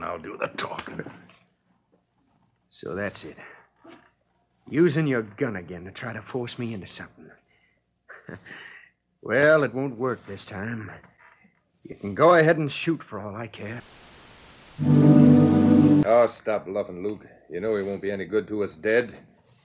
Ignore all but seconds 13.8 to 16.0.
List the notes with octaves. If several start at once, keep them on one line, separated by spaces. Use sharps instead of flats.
G2 D3 D#3 A3 B3 D4